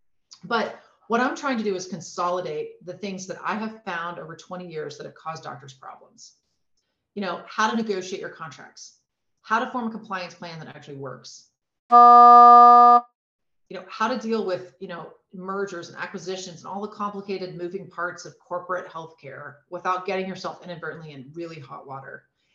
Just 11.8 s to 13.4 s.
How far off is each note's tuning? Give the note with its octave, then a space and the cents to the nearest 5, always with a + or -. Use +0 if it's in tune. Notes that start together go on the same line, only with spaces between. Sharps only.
B3 -45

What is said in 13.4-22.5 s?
you know how to deal with you know mergers and acquisitions and all the complicated moving parts of corporate healthcare without getting yourself inadvertently in really hot water.